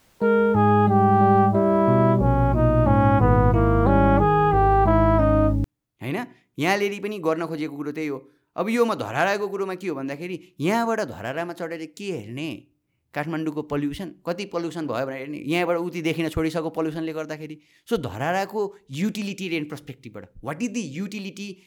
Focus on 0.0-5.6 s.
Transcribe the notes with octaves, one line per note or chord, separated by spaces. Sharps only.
G#3 A#4
G#2 G#4
G3 G4
G3
G3 E4
B2
A#1 C#4
A#2 D#4
G#2 C#4
G#1 B3
A#3 E4
G3 C#4
D#3 G#4
G#1 G4
G#2 E4
C#4 D#4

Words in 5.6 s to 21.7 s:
होइन? यहाँनिर पनि गर्न खोजेको कुरो त्यही हो। अब यो म धराराको कुरोमा के हो भन्दाखेरि यहाँबाट धरारामा चढेर के हेर्ने? काठमाडौँको पल्युसन। कति पल्युसन भयो भने हेर्ने? यहाँबाट उति देखिन छोडिसक्यो पल्युसनले गर्दाखेरि। सो धराराको utilitarian पर्सपेक्टिभबाट what is the utility